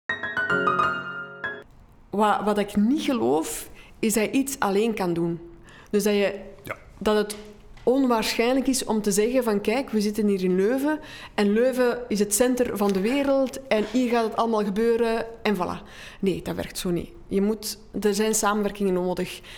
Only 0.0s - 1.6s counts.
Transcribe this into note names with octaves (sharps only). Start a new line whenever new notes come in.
A#6
G#6
F#6
C#3 F#3 F6
D#6
D#6
F6
G#6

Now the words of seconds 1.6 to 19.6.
wat, wat ik niet geloof, is dat je iets alleen kan doen. Dus dat, je, ja. dat het onwaarschijnlijk is om te zeggen van kijk, we zitten hier in Leuven en Leuven is het centrum van de wereld en hier gaat het allemaal gebeuren en voilà. Nee, dat werkt zo niet. Je moet, er zijn samenwerkingen nodig.